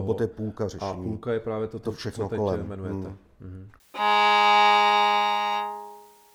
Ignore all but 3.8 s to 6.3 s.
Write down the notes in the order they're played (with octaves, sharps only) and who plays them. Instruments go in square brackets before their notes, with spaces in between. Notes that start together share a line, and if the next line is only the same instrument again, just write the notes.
[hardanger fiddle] G#3 A#5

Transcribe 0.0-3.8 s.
Robot je půlka řešení. A půlka je právě to, to všechno co teď kolem. jmenujete. Hmm. Hmm.